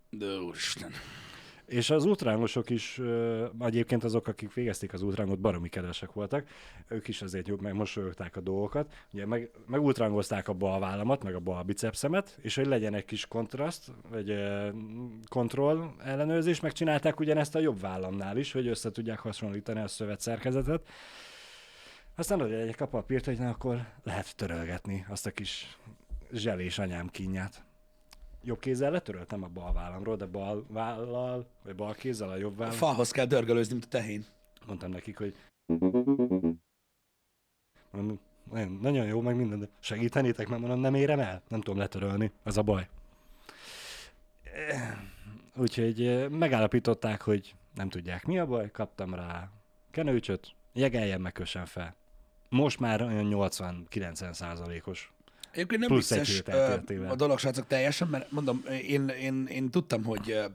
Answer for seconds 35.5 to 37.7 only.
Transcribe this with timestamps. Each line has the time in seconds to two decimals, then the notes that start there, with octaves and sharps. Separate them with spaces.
35.69 E2
35.81 F#2
35.94 B2
36.07 C#3
36.18 B2
36.30 F#2
36.43 E2